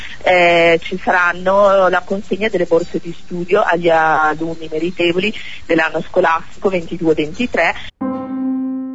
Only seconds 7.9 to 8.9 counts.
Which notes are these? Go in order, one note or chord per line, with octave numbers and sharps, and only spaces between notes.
C4